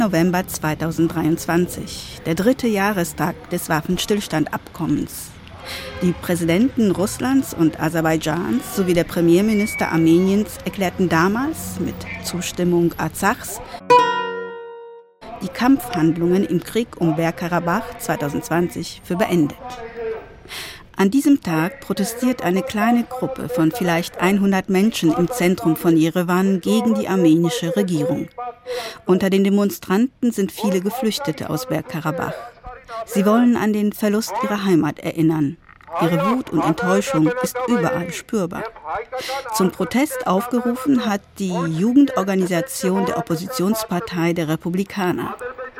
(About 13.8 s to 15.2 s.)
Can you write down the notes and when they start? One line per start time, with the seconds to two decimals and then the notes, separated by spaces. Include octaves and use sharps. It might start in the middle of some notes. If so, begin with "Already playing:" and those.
Already playing: F#2 F#3
13.90 B4
13.99 A#4